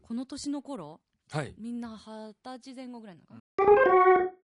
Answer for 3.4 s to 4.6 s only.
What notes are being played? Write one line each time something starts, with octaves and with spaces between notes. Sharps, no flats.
G4
G#4
C5
F#4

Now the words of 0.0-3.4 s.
この年の頃はい。みんな二十歳前後ぐらいなのかな？